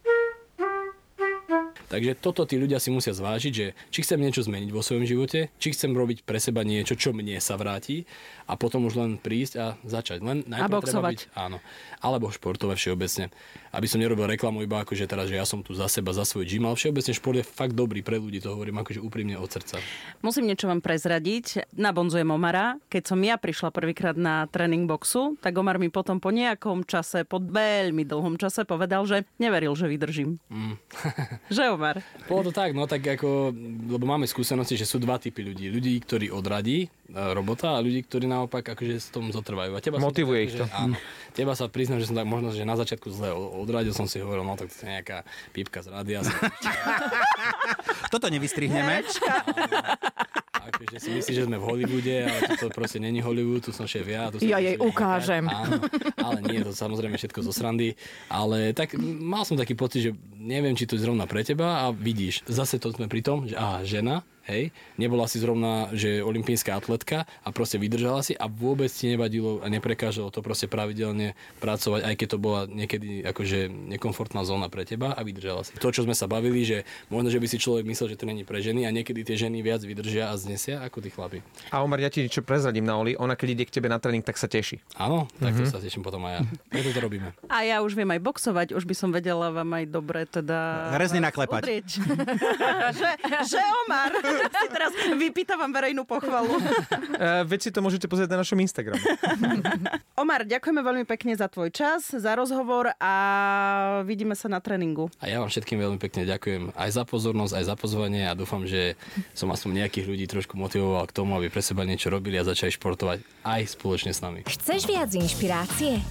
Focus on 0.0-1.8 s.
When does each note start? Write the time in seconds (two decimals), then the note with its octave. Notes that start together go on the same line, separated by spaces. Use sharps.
0.05 A#4
0.58 F4
0.62 G4
1.19 G4
1.48 E4